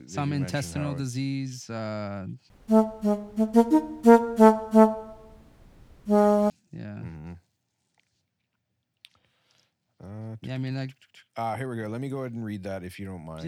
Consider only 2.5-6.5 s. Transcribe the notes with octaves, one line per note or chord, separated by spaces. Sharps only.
A3
G#3
A3
A#3
D#4
A#3
A3
A3
G#3